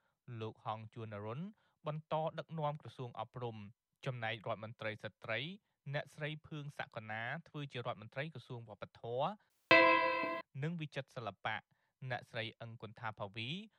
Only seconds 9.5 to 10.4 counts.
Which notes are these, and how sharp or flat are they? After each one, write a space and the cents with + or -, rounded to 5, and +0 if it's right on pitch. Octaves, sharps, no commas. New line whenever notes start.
E4 +0 C5 -20